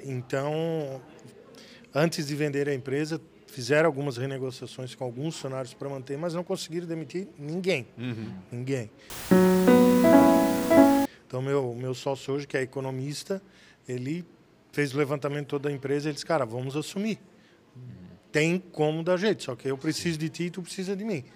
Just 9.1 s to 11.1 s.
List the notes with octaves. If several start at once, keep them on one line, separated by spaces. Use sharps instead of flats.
F#3
B3
E4
C#4
E4
E4
C#4